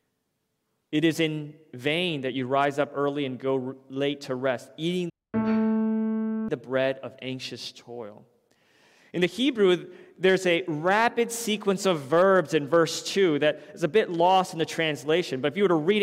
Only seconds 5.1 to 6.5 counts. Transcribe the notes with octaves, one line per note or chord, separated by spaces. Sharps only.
A3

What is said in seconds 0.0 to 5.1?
It is in vain that you rise up early and go late to rest, eating